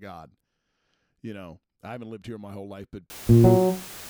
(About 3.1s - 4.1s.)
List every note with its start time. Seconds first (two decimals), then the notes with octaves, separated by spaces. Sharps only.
3.29 A#2
3.44 F#3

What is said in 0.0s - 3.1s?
god. You know, I haven't lived here my whole life, but